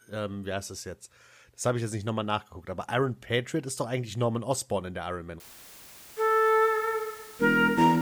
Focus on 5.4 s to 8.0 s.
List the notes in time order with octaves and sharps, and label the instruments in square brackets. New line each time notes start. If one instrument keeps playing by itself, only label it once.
[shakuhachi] A4
[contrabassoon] E1 [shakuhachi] A#4
[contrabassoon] E2 [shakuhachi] A#5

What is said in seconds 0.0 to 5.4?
Äh, ähm, wie heißt es jetzt? Das habe ich jetzt nicht nochmal nachgeguckt. Aber Iron Patriot ist doch eigentlich Norman Osborn in der Iron Man